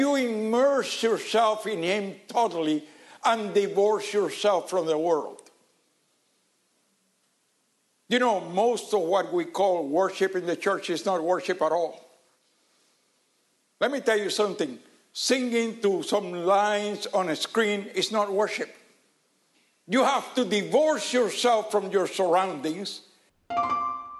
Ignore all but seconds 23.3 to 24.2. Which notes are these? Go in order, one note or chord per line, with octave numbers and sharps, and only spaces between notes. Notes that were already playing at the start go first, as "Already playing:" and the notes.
F5
D6
C6
D6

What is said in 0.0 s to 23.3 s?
you immerse yourself in Him totally and divorce yourself from the world. You know, most of what we call worship in the church is not worship at all. Let me tell you something singing to some lines on a screen is not worship. You have to divorce yourself from your surroundings